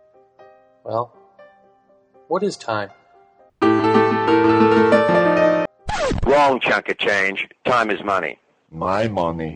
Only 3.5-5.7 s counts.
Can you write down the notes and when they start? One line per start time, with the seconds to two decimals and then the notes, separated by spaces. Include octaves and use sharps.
3.62 A2 G4
3.79 A2 A4
3.94 A3 G4
4.11 A3
4.27 A2 A#4
4.44 A2
4.49 A4
4.60 A3
4.71 A#4
4.76 A3
4.92 A3 D5
5.09 F3
5.15 D5
5.25 D#4
5.37 D#5
5.42 D#4